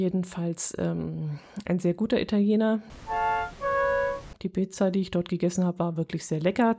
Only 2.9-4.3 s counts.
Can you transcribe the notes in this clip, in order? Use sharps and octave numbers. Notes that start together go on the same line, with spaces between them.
A4 C#5 F5 A5
B4 C#5